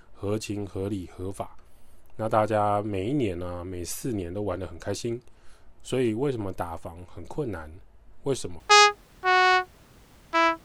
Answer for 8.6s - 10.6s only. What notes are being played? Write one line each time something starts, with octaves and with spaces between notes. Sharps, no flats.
G#4
F#4
E4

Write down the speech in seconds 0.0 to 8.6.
合情合理合法，那大家每一年呢、每四年都玩得很开心，所以为什么打房很困难？为什么？